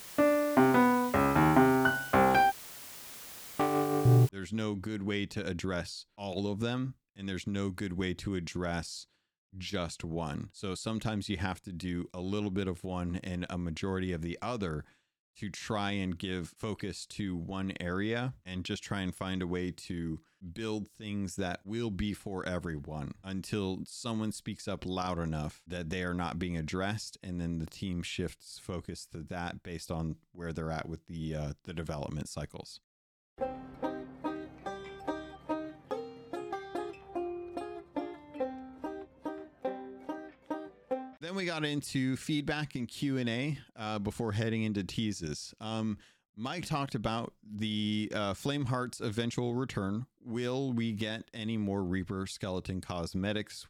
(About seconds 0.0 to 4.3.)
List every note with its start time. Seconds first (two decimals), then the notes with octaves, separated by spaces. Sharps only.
0.18 D4
0.57 C3
0.74 B3
1.14 C#2
1.36 D#2
1.56 C3
1.85 F#6
2.13 C2
2.35 G5
3.59 D3 G4
4.05 B2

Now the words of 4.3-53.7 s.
There's no good way to address all of them, and there's no good way to address just one. So sometimes you have to do a little bit of one and a majority of the other to try and give focus to one area and just try and find a way to build things that will be for everyone until someone speaks up loud enough that they are not being addressed and then the team shifts focus to that based on where they're at with the uh, the development cycles. We got into feedback and Q and A uh, before heading into teases. Um, Mike talked about the uh, Flameheart's eventual return. Will we get any more Reaper skeleton cosmetics?